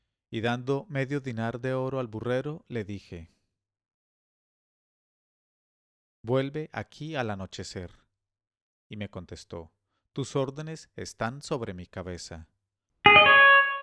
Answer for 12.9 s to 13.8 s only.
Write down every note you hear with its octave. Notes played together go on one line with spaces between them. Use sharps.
G#4
D#5
C#5